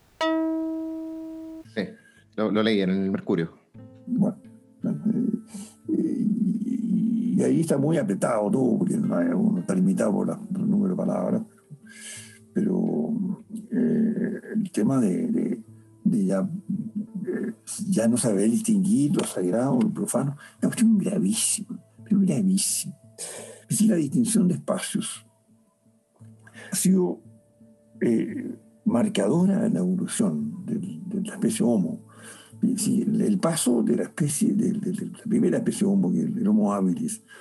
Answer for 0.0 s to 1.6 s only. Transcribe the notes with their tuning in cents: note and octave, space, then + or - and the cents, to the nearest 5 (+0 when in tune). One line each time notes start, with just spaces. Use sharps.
E4 -45